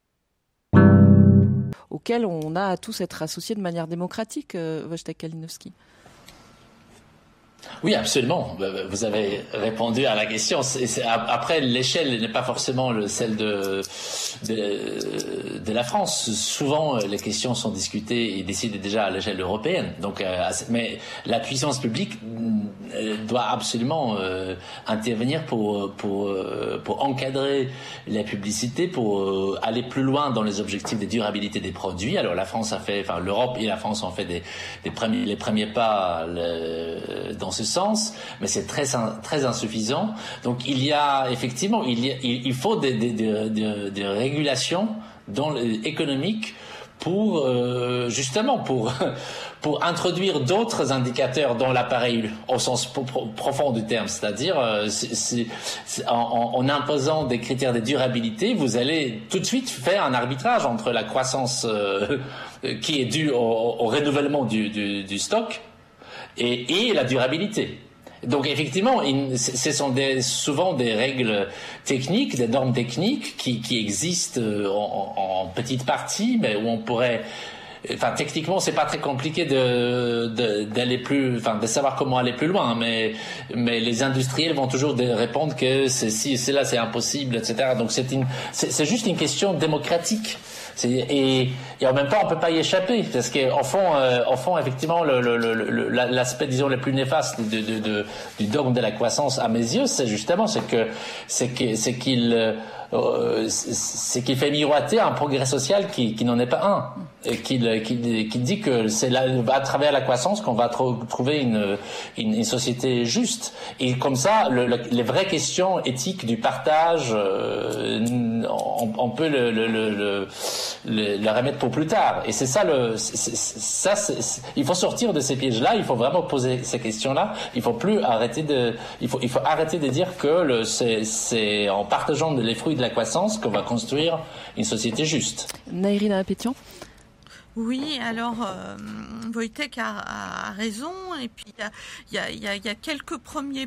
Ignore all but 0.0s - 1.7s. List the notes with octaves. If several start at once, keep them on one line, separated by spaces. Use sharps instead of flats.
G2 C3 E3 G3 G#3